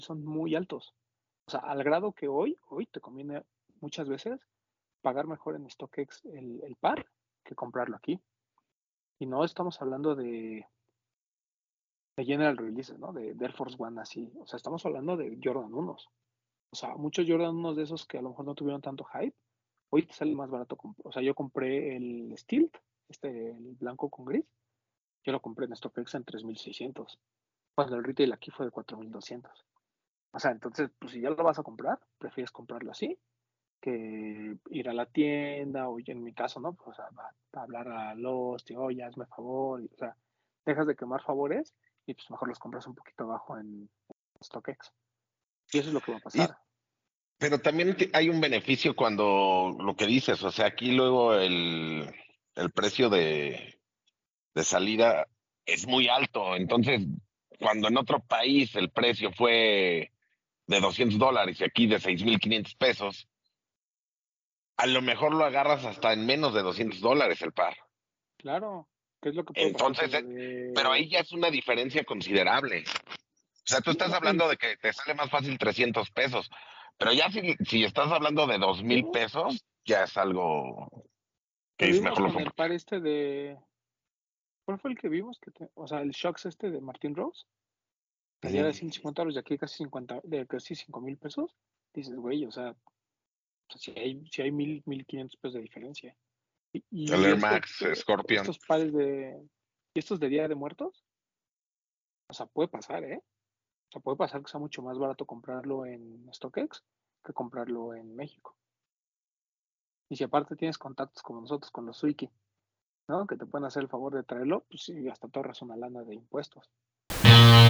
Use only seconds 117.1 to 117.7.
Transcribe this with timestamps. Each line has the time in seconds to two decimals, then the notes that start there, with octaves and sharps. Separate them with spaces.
117.25 A#2